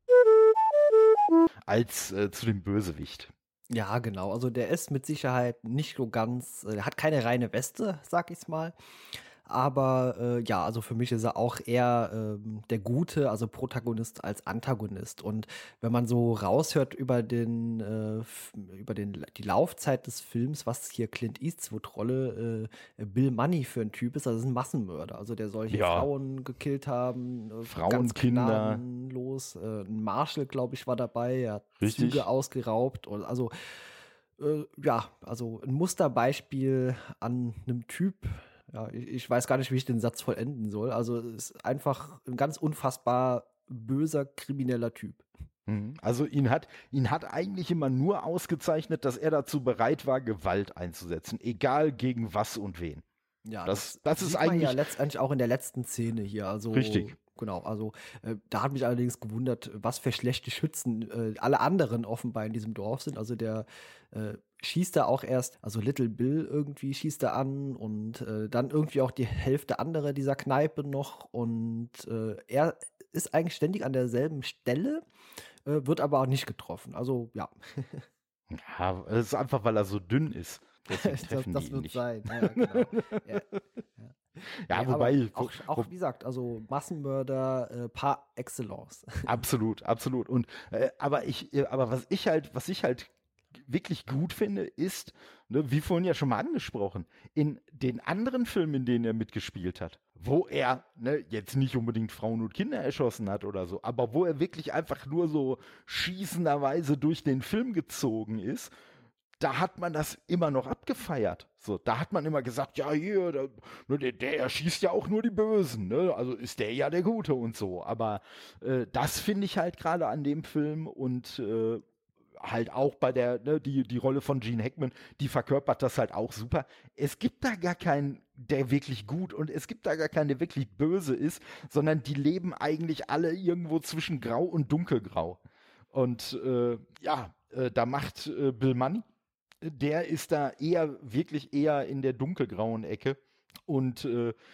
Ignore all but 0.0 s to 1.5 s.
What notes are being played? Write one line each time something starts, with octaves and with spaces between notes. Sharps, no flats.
B4
A4
A5
D5
A4
G#5
E4